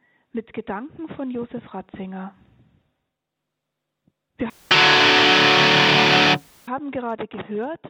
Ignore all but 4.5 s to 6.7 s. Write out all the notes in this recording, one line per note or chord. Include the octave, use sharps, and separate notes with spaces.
D3 F#3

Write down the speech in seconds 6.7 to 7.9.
haben gerade gehört,